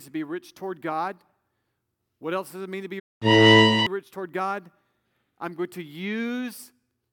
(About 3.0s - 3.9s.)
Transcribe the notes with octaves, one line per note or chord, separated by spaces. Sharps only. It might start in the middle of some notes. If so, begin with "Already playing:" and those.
A2 A#5 B5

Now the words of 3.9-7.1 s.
rich toward God? I'm going to use